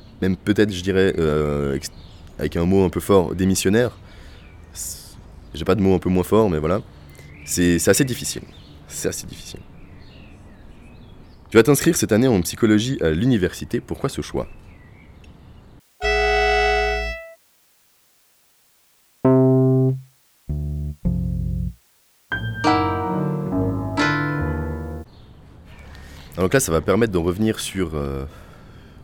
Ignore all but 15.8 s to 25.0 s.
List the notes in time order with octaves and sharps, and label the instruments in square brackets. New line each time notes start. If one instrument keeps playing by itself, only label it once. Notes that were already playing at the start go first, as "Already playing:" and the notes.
[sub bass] A1 [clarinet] G#4 [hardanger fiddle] E5 [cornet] F#5
[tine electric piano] C3
[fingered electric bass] D2
A#1 F2 C3 F3
[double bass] A#1 A2 [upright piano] G6
[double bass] F#1 [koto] A#3 E4 [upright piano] D#4 F#5
[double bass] D3 F#3
[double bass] G#1 [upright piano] F#2
[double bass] D3 [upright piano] D4 [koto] E4 F4 B4
[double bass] D#2